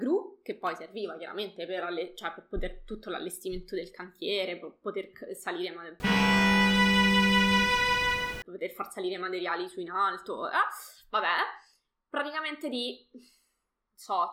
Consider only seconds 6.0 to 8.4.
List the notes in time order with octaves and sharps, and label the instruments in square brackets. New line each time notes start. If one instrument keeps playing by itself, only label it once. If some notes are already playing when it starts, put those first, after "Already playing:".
[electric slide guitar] G3 A#4 [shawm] B4